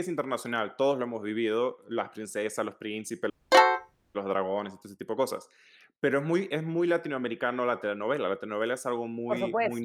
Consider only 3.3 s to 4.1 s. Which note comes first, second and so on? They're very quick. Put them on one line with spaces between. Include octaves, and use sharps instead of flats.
C5 F#4 A4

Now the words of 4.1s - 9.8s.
los dragones, todo ese tipo de cosas. Pero es muy, es muy latinoamericano la telenovela. La telenovela es algo muy, muy